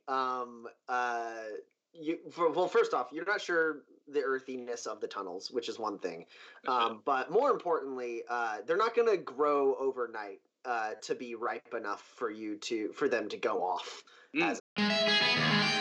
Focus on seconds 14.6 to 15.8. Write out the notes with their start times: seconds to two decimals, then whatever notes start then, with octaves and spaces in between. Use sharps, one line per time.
14.78 G#3
14.90 E5
15.08 G#4
15.22 B3
15.37 D#2
15.50 G#3
15.62 G5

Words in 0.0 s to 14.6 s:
um, uh, you for, well, first off, you're not sure the earthiness of the tunnels, which is one thing. Um, but more importantly, uh, they're not going to grow overnight uh, to be ripe enough for you to for them to go off, Mm. as